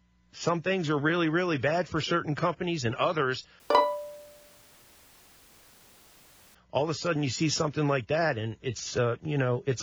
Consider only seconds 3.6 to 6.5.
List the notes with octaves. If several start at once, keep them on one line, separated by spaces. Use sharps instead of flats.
D5 B5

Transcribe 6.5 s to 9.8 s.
all of a sudden, you see something like that, and it's, uh, you know, it's